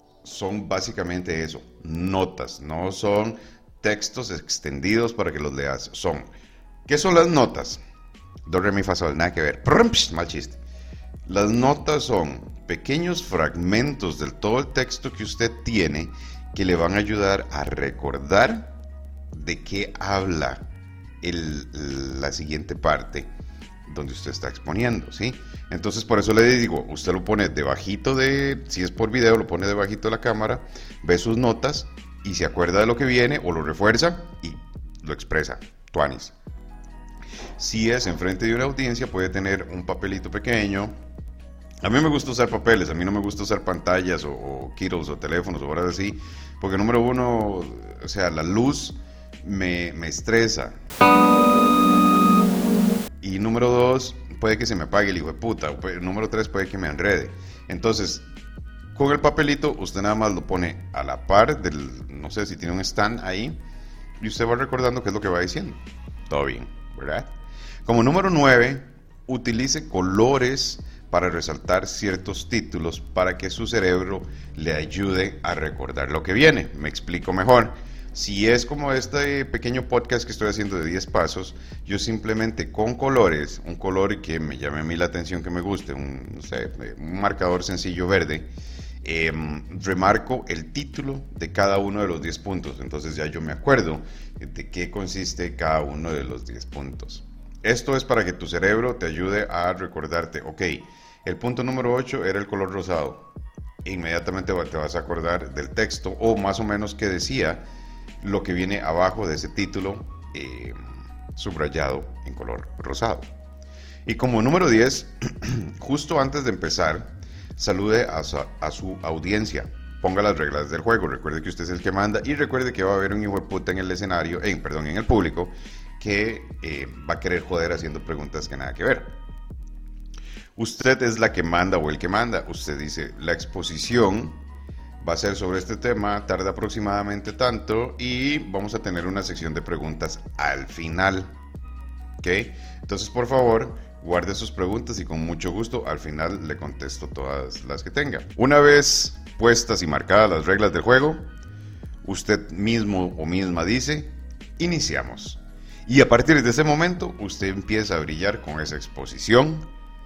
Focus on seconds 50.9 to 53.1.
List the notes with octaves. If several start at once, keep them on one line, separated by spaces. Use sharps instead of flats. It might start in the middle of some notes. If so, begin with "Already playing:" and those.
F#3 G#3 A#3 B3 D4 D#6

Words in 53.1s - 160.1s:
y número dos, puede que se me apague el hijo de puta. número tres, puede que me enrede. Entonces, con el papelito, usted nada más lo pone a la par del, no sé si tiene un stand ahí, y usted va recordando qué es lo que va diciendo. Todo bien, ¿verdad? Como número nueve, utilice colores para resaltar ciertos títulos para que su cerebro le ayude a recordar lo que viene. Me explico mejor. Si es como este pequeño podcast que estoy haciendo de 10 pasos, yo simplemente con colores, un color que me llame a mí la atención, que me guste, un, no sé, un marcador sencillo verde, em, remarco el título de cada uno de los 10 puntos. Entonces ya yo me acuerdo de qué consiste cada uno de los 10 puntos. Esto es para que tu cerebro te ayude a recordarte, ok, el punto número 8 era el color rosado. Inmediatamente te vas a acordar del texto o más o menos que decía lo que viene abajo de ese título eh, subrayado en color rosado. Y como número 10, justo antes de empezar, salude a su, audiencia. Ponga las reglas del juego. Recuerde que usted es el que manda y recuerde que va a haber un hijo de puta en el escenario, en, perdón, en el público, que eh, va a querer joder haciendo preguntas que nada que ver. Usted es la que manda o el que manda. Usted dice, la exposición va a ser sobre este tema, tarda aproximadamente tanto y vamos a tener una sección de preguntas al final. ¿Ok? Entonces, por favor, guarde sus preguntas y con mucho gusto al final le contesto todas las que tenga. Una vez puestas y marcadas las reglas del juego, usted mismo o misma dice, iniciamos. Y a partir de ese momento, usted empieza a brillar con esa exposición